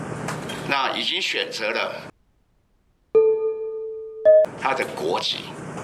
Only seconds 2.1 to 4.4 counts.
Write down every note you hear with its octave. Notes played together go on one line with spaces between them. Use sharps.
A4
D#5